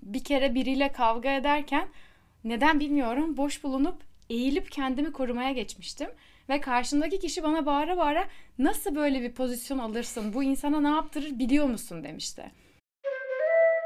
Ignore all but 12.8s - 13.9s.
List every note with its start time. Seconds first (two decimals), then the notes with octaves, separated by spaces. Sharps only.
13.05 C#5
13.11 C5
13.29 C5
13.40 D#5
13.47 E5